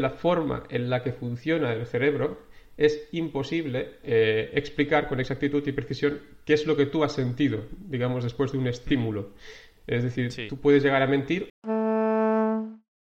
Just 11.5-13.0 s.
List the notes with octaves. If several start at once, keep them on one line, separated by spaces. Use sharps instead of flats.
A3